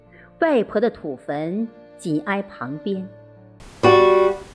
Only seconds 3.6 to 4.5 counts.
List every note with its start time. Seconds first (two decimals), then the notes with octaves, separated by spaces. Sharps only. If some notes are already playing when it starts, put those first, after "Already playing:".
3.83 G3 F#4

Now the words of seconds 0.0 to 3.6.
外婆的土坟紧挨旁边，